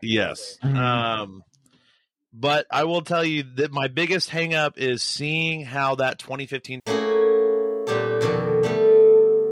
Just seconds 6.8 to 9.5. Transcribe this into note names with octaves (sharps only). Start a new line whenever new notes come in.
A3 A#3 C#4 E4 F#4 G#4
A#2 G3 B3 G4 A4
F2 B2 D3 D#3 A4
G3 A3 B3 A4